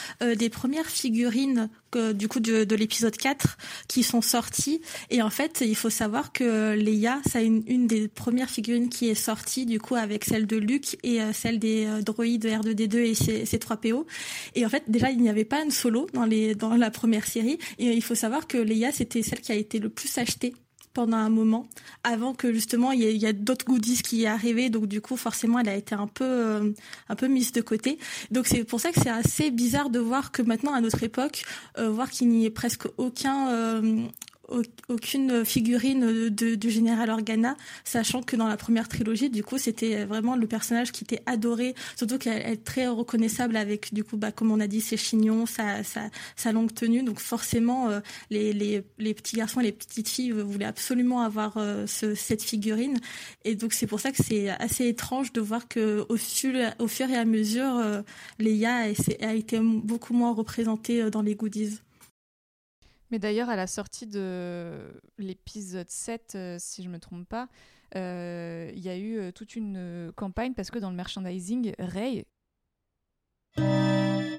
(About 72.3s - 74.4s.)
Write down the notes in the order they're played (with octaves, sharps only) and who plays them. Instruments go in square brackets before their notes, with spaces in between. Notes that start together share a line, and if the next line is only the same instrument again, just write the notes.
[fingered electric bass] C3 [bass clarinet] G3 [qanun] D#4 [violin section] D5 E5 A6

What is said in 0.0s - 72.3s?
euh, des premières figurines du coup de, de l'épisode 4 qui sont sorties. Et en fait il faut savoir que Leia c'est une, une, des premières figurines qui est sortie du coup avec celle de Luke et celle des droïdes R2D2 et C3PO et en fait déjà il n'y avait pas un solo dans les dans la première série. Et il faut savoir que Leia c'était celle qui a été le plus achetée pendant un moment avant que justement il y, y a, d'autres goodies qui y arrivaient. Donc du coup forcément elle a été un peu euh, un peu mise de côté. Donc c'est pour ça que c'est assez bizarre de voir que maintenant à notre époque euh, voir qu'il n'y ait presque aucun euh, aucune figurine de, du général Organa, sachant que dans la première trilogie, du coup, c'était vraiment le personnage qui était adoré, surtout qu'elle est très reconnaissable avec, du coup, bah, comme on a dit, ses chignons, sa, sa, longue tenue. Donc forcément, euh, les, les, les, petits garçons et les petites filles voulaient absolument avoir euh, ce, cette figurine. Et donc c'est pour ça que c'est assez étrange de voir que au fur, au fur et à mesure, euh, Leia a, a été beaucoup moins représentée dans les goodies. Mais d'ailleurs, à la sortie de l'épisode 7, euh, si je ne me trompe pas, il euh, y a eu euh, toute une campagne parce que dans le merchandising, Rey,